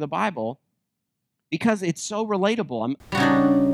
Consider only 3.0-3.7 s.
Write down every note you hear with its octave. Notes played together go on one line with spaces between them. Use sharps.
C#3 G3 D4 D#4 F#4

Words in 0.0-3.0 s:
the Bible because it's so relatable.